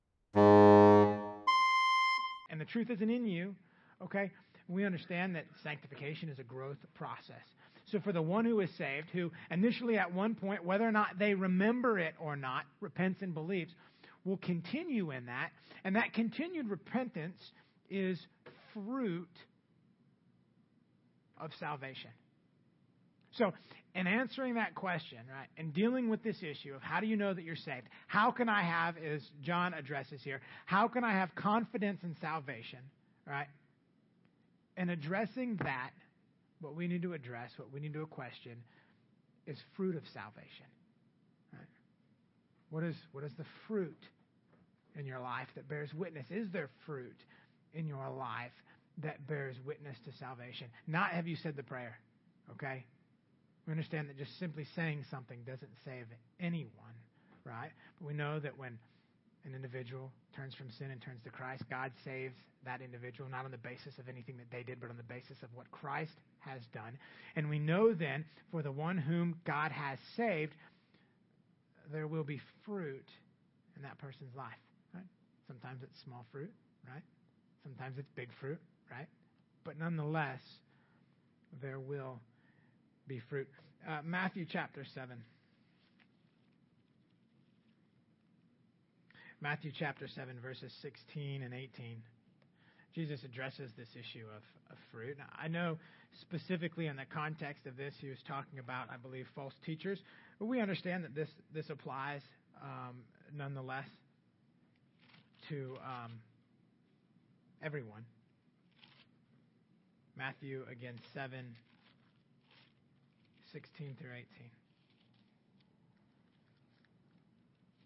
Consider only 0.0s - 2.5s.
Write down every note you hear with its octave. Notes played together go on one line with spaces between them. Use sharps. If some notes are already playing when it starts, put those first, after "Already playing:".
G#2
C6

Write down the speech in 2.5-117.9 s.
And the truth isn't in you, okay? We understand that sanctification is a growth process. So for the one who is saved, who initially at one point, whether or not they remember it or not, repents and believes, will continue in that. And that continued repentance is fruit of salvation. So, in answering that question, right, and dealing with this issue of how do you know that you're saved, how can I have, as John addresses here, how can I have confidence in salvation, right? And addressing that, what we need to address, what we need to question, is fruit of salvation. Right? What is what is the fruit in your life that bears witness? Is there fruit in your life that bears witness to salvation? Not have you said the prayer, okay? We understand that just simply saying something doesn't save anyone, right? But we know that when an individual turns from sin and turns to Christ, God saves that individual not on the basis of anything that they did, but on the basis of what Christ has done. And we know then, for the one whom God has saved, there will be fruit in that person's life, right? Sometimes it's small fruit, right? Sometimes it's big fruit, right? But nonetheless, there will be fruit. Uh, Matthew chapter 7. Matthew chapter 7, verses 16 and 18. Jesus addresses this issue of, of fruit. Now, I know specifically in the context of this, he was talking about, I believe, false teachers. But we understand that this, this applies um, nonetheless to um, everyone. Matthew, again, 7, 16 through 18.